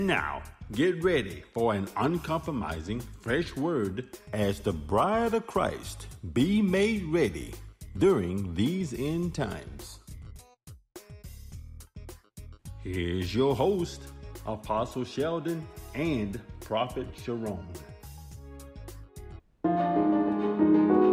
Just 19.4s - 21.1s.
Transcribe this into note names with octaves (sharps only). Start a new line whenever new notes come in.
F3 F4
D4
G#3 D#4
D4
G#3
G#3
F3 D#4
G#3
B3 F#4